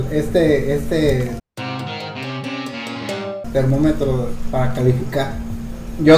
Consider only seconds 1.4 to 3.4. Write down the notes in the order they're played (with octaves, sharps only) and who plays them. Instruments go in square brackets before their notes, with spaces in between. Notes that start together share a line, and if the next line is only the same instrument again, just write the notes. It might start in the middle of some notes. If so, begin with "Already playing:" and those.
[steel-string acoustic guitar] G#2 [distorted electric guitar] C3
[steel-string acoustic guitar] G#2
[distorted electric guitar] D#3
[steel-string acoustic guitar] G#2
[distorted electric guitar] C3
[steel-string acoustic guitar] C#4
[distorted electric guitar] C3 [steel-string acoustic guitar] C#4
[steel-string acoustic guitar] C#4
[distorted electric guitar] A#2
[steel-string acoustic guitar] C#4
[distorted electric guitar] A#2
G#2
[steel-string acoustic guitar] G3